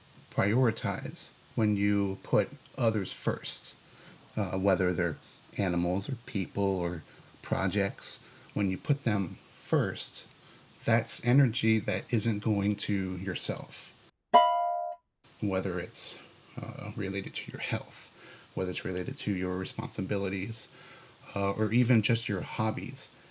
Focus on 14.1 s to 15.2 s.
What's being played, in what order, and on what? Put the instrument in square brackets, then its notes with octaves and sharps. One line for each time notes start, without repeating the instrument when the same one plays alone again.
[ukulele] D#5 F5 B5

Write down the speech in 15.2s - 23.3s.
whether it's uh, related to your health, whether it's related to your responsibilities, uh, or even just your hobbies.